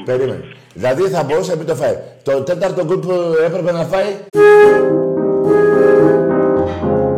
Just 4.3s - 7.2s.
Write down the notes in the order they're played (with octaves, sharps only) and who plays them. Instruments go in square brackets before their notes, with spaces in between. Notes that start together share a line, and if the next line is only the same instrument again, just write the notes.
[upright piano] E3 [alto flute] G#4
[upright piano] G3 C4 D#4
E3
G3 C4 D#4
[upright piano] E3 [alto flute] G#4
[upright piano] G3 C4 D#4
E3
G3 C4 D#4
F2
C#3 F3 G#3 C4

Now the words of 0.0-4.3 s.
περίμενε. Δηλαδή θα μπορούσε να μην το φάει. Το τέταρτο γκολ που έπρεπε να φάει,